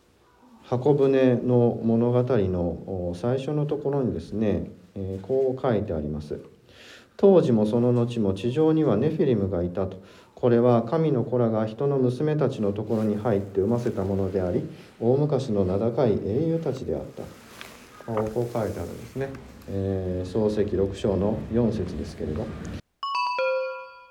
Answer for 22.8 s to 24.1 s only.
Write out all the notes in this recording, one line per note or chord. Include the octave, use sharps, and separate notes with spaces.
C#6
B5
B5
C5